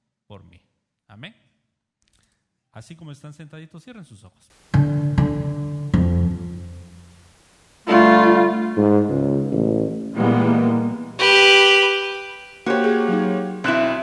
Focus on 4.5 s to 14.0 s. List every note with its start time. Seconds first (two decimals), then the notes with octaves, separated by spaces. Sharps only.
4.74 D3
5.18 D3
5.94 F2
7.88 D3 G3 A3 F4
8.77 G#2
9.08 C#2
9.51 A1
10.15 A#2 E3 G3 G#3 A#3 B3
11.19 G4 B4
12.66 A#3 F#4 G4 C5 C#5
12.84 G#4
13.08 F#3 D#4
13.64 B1 C4 E4 F#6 E7